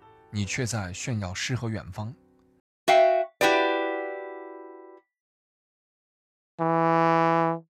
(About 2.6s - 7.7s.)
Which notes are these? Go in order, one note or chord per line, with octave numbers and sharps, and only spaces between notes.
F#4 E5 F5 G5
E4 F#4 G4 B4 D5
E3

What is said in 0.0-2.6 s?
你却在炫耀诗和远方，